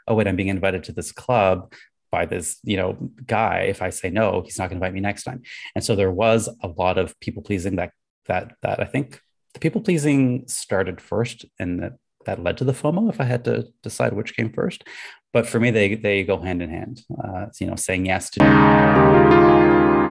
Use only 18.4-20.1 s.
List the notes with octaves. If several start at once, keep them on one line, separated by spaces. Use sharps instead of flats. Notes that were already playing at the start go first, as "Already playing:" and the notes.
Already playing: D#2 C#3 G#3 D#4
D#2 C#3 G#3 G4
F4
F4
G#4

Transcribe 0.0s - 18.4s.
Oh, wait, I'm being invited to this club by this you know guy if i say no he's not going to invite me next time and so there was a lot of people pleasing that that that i think the people pleasing started first and that that led to the fomo if i had to decide which came first but for me they they go hand in hand uh, you know saying yes to